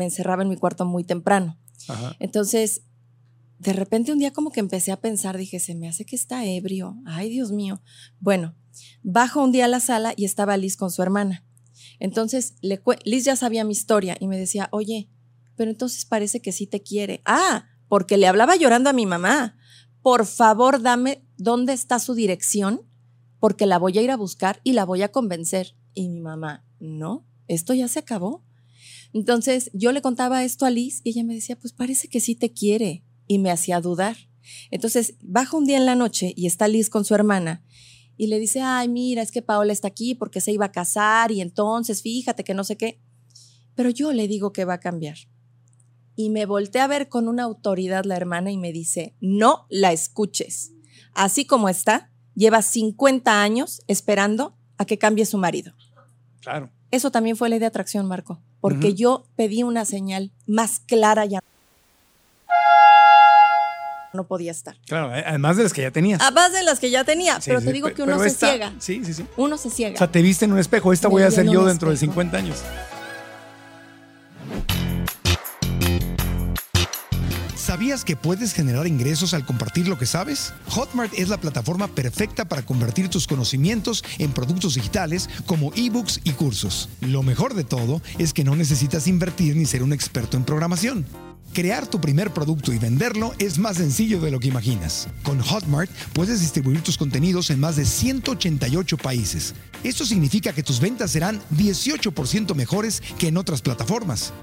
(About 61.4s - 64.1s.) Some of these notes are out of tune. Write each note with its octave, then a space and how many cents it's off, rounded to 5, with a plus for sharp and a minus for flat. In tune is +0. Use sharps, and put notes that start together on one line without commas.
F5 -15 G#5 +0